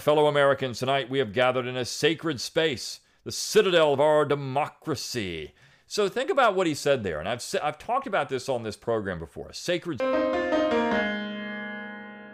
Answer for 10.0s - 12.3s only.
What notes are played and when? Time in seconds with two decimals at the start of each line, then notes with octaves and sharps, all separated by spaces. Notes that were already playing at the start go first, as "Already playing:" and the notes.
Already playing: C4
10.13 D#4
10.33 F4
10.52 D#4
10.71 A#3
10.91 G#3